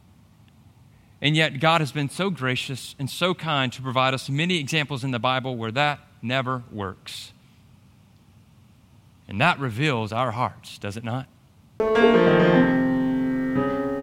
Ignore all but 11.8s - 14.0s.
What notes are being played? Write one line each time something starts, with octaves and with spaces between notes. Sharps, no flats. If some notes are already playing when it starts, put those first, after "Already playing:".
Already playing: A3
A#3
A3
F3
D#3
F3
C3
C#3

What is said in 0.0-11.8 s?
And yet, God has been so gracious and so kind to provide us many examples in the Bible where that never works. And that reveals our hearts, does it not?